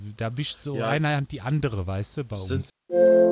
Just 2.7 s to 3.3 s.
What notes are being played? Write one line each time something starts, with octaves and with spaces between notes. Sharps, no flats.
F2 F3 A3 F4 C5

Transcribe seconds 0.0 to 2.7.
Da wischt so Ja. eine Hand die andere, weißt du, bei Sind, uns.